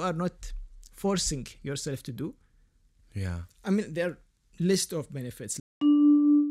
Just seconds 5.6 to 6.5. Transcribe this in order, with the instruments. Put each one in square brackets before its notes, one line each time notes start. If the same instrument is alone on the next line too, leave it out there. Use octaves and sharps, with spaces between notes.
[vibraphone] D4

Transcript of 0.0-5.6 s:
are not forcing yourself to do. Yeah. I mean, there are list of benefits